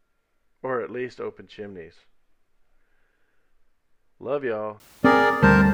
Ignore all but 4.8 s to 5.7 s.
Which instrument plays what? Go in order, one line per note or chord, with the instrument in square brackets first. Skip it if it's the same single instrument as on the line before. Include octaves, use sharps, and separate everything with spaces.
[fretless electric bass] C4 [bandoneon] G#4 A#4 D5
[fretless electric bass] D2 G3 [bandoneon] A#4 C5 A5